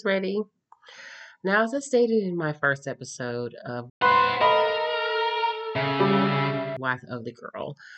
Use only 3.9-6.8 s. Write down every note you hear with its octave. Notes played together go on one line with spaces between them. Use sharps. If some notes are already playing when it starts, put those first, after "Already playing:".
B4 C5 F#5 C6
A4 A#4 D#5 B5
C#3 E5
G3